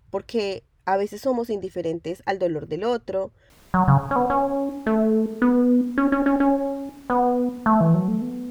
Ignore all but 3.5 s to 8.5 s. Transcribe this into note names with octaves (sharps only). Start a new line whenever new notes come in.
F#3
C#3
C#4
B3
C#4
A3
B3
C#4
C#4
C#4
C#4
B3
A3
E3
F#3
A3
B3